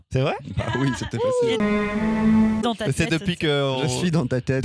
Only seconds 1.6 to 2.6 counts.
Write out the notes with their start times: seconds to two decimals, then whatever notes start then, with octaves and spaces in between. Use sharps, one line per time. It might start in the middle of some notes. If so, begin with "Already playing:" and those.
Already playing: G#3
1.95 F#2 E3 A3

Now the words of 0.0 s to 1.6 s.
C'est vrai? Bah oui, c'était Il est facile.